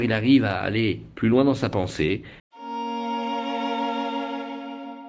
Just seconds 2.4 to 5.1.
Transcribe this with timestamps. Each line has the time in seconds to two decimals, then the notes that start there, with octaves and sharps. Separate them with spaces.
2.57 A#3 C#4 A#4 F5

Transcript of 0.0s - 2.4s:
il arrive à aller plus loin dans sa pensée